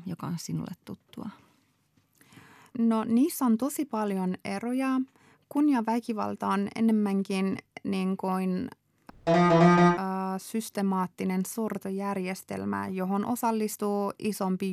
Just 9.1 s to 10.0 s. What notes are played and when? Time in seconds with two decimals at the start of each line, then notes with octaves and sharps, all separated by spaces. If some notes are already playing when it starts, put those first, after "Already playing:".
9.27 E3
9.34 F3
9.50 E3
9.60 F3
9.78 F3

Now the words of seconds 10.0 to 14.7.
systemaattinen sortojärjestelmä, johon osallistuu isompi